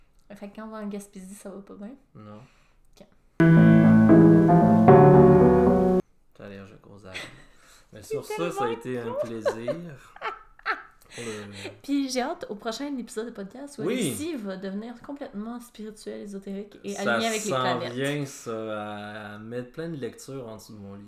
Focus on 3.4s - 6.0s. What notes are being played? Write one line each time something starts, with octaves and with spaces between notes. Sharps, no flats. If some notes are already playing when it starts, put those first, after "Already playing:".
Already playing: E3 E4
A2
A2
E3 G#3 E4
E3
F3 F4
A2
D3 F#3 F#4
D#2
B3
F#3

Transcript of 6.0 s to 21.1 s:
T'es allergique aux algues. Mais sur ça, ça a été un plaisir. Le- Puis j'ai hâte au prochain épisode de podcast où Oui. Alexis va devenir complètement spirituel, ésotérique et ça aligné avec les planètes. vient, ça, à mettre plein de lectures en dessous de mon lit.